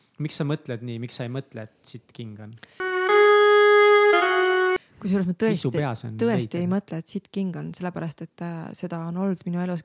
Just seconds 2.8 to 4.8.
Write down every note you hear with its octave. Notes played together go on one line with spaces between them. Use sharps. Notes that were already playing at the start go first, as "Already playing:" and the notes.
Already playing: F#4
G#4
F4
F#4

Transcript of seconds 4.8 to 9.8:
Kusjuures ma tõesti, tõesti ei mõtle, et siit king on, sellepärast et äh, seda on olnud minu elus